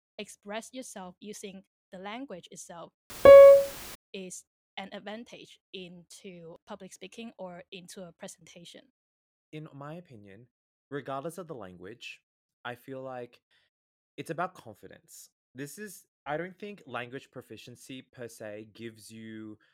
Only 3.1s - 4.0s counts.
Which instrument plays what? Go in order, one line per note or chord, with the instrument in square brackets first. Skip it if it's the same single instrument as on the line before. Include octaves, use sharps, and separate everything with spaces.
[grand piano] C#5